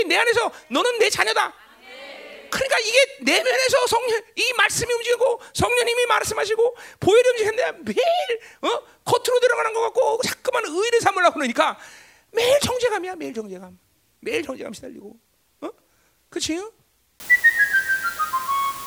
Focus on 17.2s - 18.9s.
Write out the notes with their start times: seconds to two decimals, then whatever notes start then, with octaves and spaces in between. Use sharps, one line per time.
17.30 B6
17.44 A#6
17.59 G#6
17.73 G6
17.88 G6
18.04 F6
18.19 D#6
18.33 C6
18.47 C#6